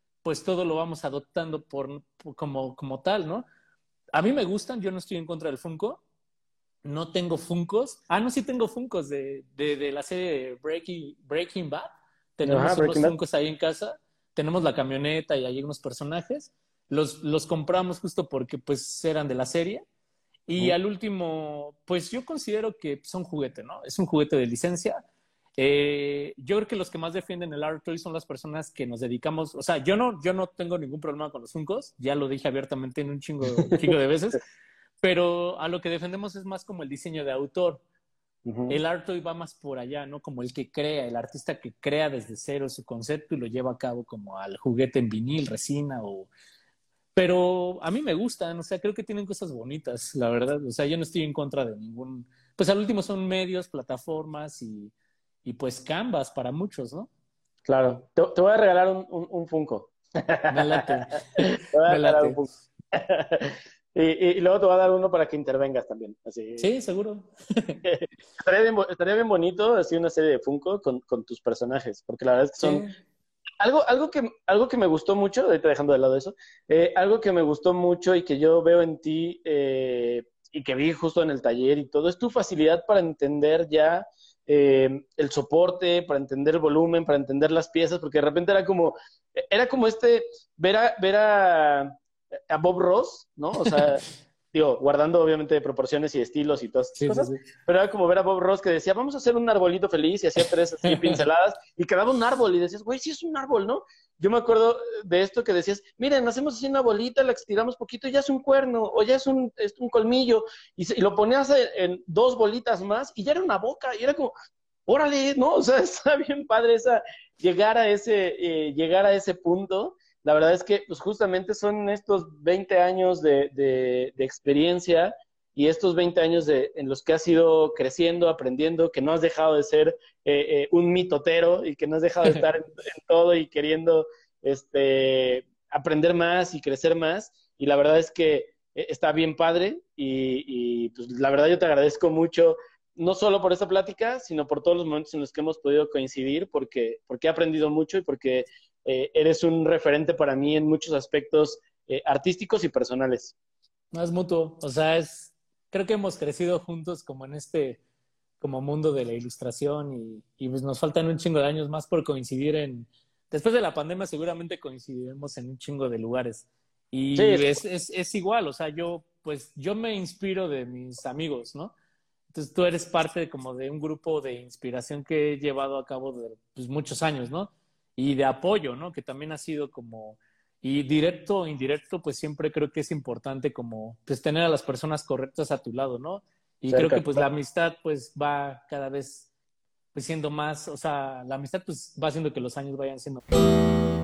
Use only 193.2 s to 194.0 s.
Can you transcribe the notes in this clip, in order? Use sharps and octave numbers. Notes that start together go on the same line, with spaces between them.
E2 E3 A3 G4 B4 D#6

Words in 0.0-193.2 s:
pues todo lo vamos adoptando por, por- como, como tal, ¿no? A mí me gustan, yo no estoy en contra del Funko, no tengo Funkos. Ah, no, sí tengo Funkos de, de, de la serie Breaking, Breaking Bad. Tenemos Ajá, unos. Funkos ahí en casa, tenemos la camioneta y hay unos personajes. Los, los compramos justo porque pues eran de la serie. Y al último, pues yo considero que son juguete, ¿no? Es un juguete de licencia. Eh, yo creo que los que más defienden el art toy son las personas que nos dedicamos, o sea, yo no, yo no tengo ningún problema con los Funkos, ya lo dije abiertamente en un chingo, un chingo de veces, pero a lo que defendemos es más como el diseño de autor. El art toy va más por allá, ¿no? Como el que crea, el artista que crea desde cero su concepto y lo lleva a cabo como al juguete en vinil, resina o... Pero a mí me gustan, o sea, creo que tienen cosas bonitas, la verdad. O sea, yo no estoy en contra de ningún... Pues al último son medios, plataformas y, y pues canvas para muchos, ¿no? Claro. Te, te voy a regalar un, un, un Funko. Me late. Te voy a Me regalar late. un Funko. y, y- y luego te voy a dar uno para que intervengas también. Así. Sí, seguro. Estaría bien, bo- estaría bien bonito así una serie de Funko con, con tus personajes, porque la verdad es que son Sí. Algo, algo que, algo que me gustó mucho, ahorita dejando de lado eso, eh, algo que me gustó mucho y que yo veo en ti eh, y que vi justo en el taller y todo, es tu facilidad para entender ya eh, el soporte, para entender el volumen, para entender las piezas, porque de repente era como, era como este, ver a, ver a, a Bob Ross, ¿no? O sea, digo, guardando obviamente proporciones y estilos y todas Sí, cosas, sí. pero era como ver a Bob Ross que decía, vamos a hacer un arbolito feliz y hacía tres así pinceladas y quedaba un árbol y decías, güey, sí es un árbol, ¿no? Yo me acuerdo de esto que decías, miren, hacemos así una bolita, la estiramos poquito y ya es un cuerno o ya es un, es un colmillo y, y lo ponías en, en dos bolitas más y ya era una boca y era como, órale, ¿no? O sea, está bien padre esa, llegar a ese, eh, llegar a ese punto. La verdad es que pues justamente son estos 20 años de, de, de experiencia y estos 20 años de, en los que has ido creciendo, aprendiendo, que no has dejado de ser eh, eh, un mitotero y que no has dejado de estar en, en todo y queriendo este, aprender más y crecer más. Y la verdad es que eh, está bien padre y, y, pues la verdad yo te agradezco mucho, no solo por esta plática, sino por todos los momentos en los que hemos podido coincidir, porque, porque he aprendido mucho y porque eh, eres un referente para mí en muchos aspectos eh, artísticos y personales. No es mutuo, o sea, es, creo que hemos crecido juntos como en este, como mundo de la ilustración y, y pues nos faltan un chingo de años más por coincidir en, después de la pandemia seguramente coincidiremos en un chingo de lugares y Sí, es, es, es igual, o sea, yo, pues yo me inspiro de mis amigos, ¿no? Entonces tú eres parte como de un grupo de inspiración que he llevado a cabo de pues, muchos años, ¿no? Y de apoyo, ¿no? Que también ha sido como, y directo o indirecto, pues siempre creo que es importante como, pues tener a las personas correctas a tu lado, ¿no? Y Cerca, creo que pues la claro. amistad pues va cada vez pues siendo más, o sea, la amistad pues va haciendo que los años vayan siendo